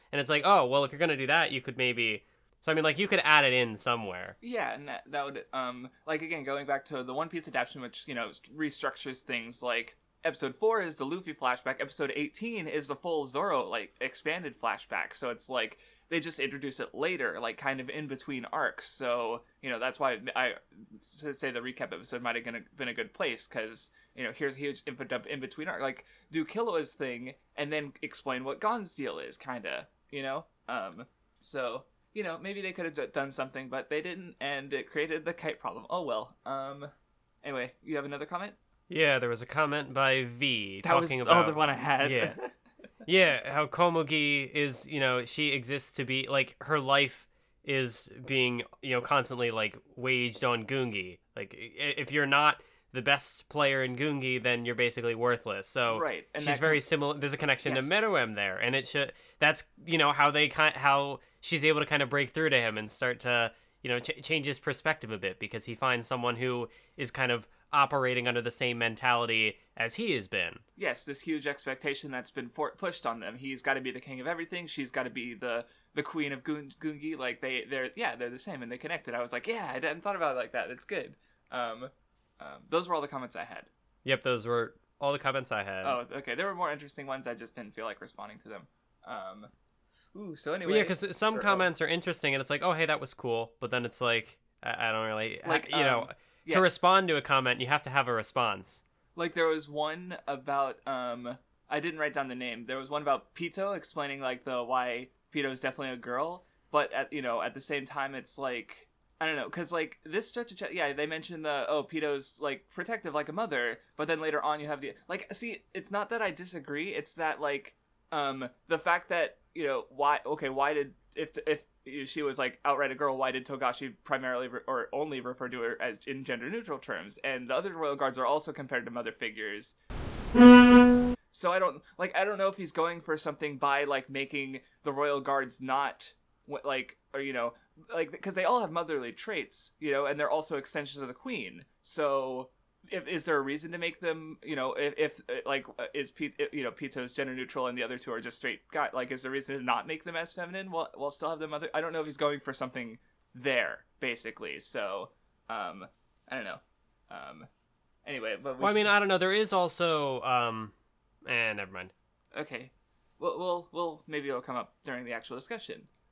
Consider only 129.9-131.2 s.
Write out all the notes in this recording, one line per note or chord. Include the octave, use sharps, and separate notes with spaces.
B3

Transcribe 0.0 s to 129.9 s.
And it's like, oh, well, if you're gonna do that, you could maybe. So I mean, like you could add it in somewhere. Yeah, and that, that would um like again going back to the One Piece adaptation, which you know restructures things. Like episode four is the Luffy flashback. Episode eighteen is the full Zoro like expanded flashback. So it's like they just introduce it later, like kind of in between arcs. So you know that's why I say the recap episode might have been a, good place because you know here's a huge info dump in between arc. Like do Killua's thing and then explain what Gon's deal is, kind of. You know. Um. So you know, maybe they could have d- done something, but they didn't, and it created the kite problem. Oh well. Um. Anyway, you have another comment? Yeah, there was a comment by V That talking was about oh the one I had. Yeah. yeah, how Komugi is, you know, she exists to be like her life is being, you know, constantly like waged on Gungi. Like if you're not the best player in Gungi, then you're basically worthless. So Right, and she's very similar. There's a connection Yes. to Meruem there, and it should. That's you know how they kind how she's able to kind of break through to him and start to you know ch- change his perspective a bit because he finds someone who is kind of operating under the same mentality as he has been. yes, this huge expectation that's been for- pushed on them. He's got to be the king of everything. She's got to be the the queen of Gun- Gungi. Like they, they're yeah, they're the same and they connected. I was like, yeah, I hadn't thought about it like that. That's good. Um, um, those were all the comments I had. Yep, those were all the comments I had. Oh, okay. There were more interesting ones. I just didn't feel like responding to them. Um, ooh. So anyway, Well, yeah, because some oh, comments are interesting, and it's like, oh, hey, that was cool, but then it's like, I, I don't really, Like, you know, um, to respond to a comment, you have to have a response. Like there was one about um I didn't write down the name. There was one about Pito explaining like the why Pito is definitely a girl, but at you know at the same time it's like I don't know because like this stretch of ch- yeah they mentioned the oh Pito's like protective like a mother, but then later on you have the like see it's not that I disagree. It's that like um the fact that you know why okay why did if if she was like outright a girl why did togashi primarily re- or only refer to her as in gender neutral terms? And the other royal guards are also compared to mother figures.